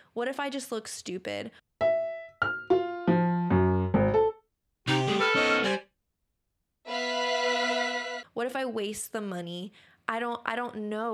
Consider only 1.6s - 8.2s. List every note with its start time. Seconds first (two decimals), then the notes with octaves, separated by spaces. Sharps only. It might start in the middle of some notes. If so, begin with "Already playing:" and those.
1.81 E5
2.42 F6
2.70 F4
3.07 F3
3.51 F#2
3.94 G#1
4.14 A4
4.88 C3 D#4 G4
5.07 G3 A3 G#4
5.20 A4 B4 F6
5.35 B3 C#4 D#4 C#5 D#5
5.64 G3 C5 D5 G#5
6.87 B3 B4 E5 F5 F#6 B6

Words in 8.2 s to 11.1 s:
What if I waste the money? I don't I don't know.